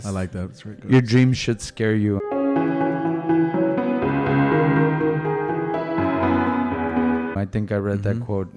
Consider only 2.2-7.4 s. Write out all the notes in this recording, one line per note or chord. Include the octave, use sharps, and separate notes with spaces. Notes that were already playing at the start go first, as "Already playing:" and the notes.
Already playing: G#4
C#4
E3
E3
E3
E3
F#3
B3
C#2
C#2
D#3
D#3
D#3
G#4
E3
E4
F#2
B3
B3
E2
B3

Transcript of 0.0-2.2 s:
I like that. That's good. your dreams should scare you.